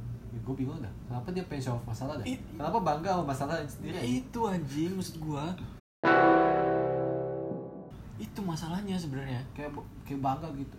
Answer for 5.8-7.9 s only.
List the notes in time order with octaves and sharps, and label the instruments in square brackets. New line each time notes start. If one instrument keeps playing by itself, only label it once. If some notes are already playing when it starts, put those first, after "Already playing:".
[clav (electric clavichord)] C2 E3 E4 F#4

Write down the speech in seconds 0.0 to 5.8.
gue bingung dah. Kenapa dia pengen show off masalah dah? It- kenapa bangga sama masalah sendiri Ya itu anjing maksud gua.